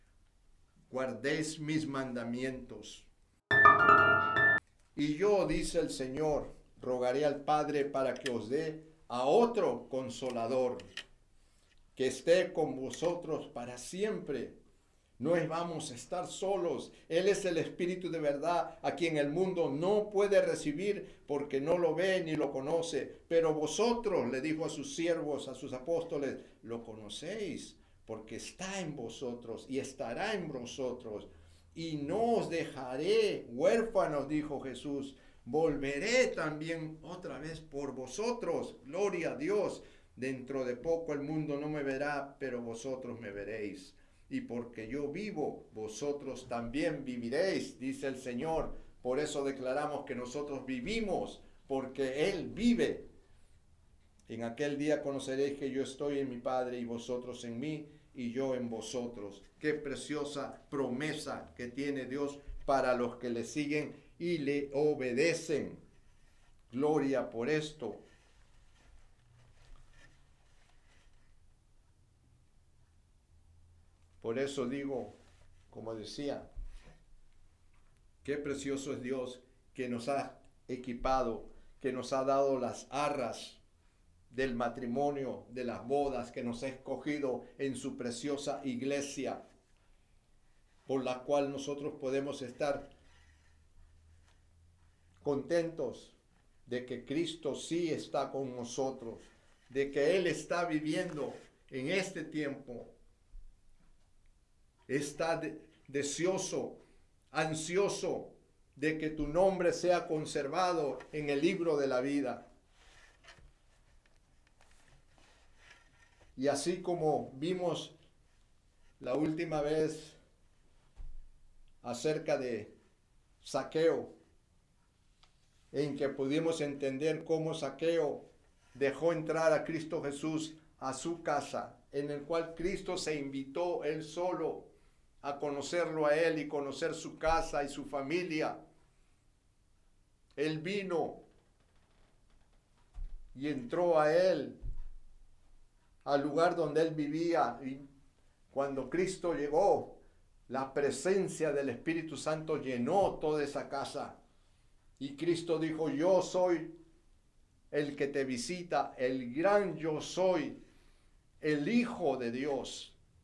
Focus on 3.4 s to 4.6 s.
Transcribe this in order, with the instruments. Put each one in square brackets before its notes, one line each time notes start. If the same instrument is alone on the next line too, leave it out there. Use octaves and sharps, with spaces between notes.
[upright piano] A6
D6
F6
E6
F6
A6